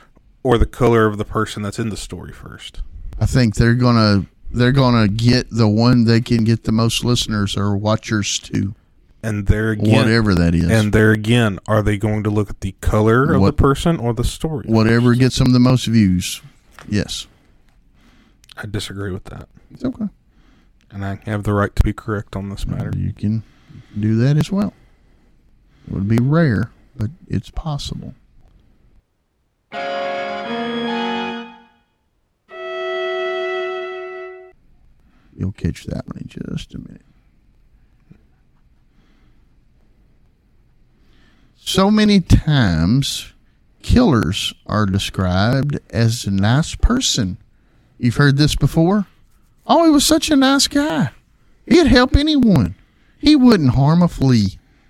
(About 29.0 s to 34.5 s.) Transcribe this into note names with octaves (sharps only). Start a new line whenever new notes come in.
G#3 C#4 F#4 C#5 F5
D#2 A#3 B3 G#6
F#3 G#5 A5 D#6 F#6
F#4 E5